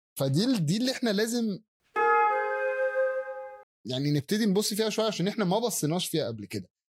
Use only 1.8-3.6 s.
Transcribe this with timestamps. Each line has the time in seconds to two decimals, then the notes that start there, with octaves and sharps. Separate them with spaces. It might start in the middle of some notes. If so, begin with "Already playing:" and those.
1.96 G#4 A#4
2.29 C5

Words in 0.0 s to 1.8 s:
فدي دي اللي إحنا لازم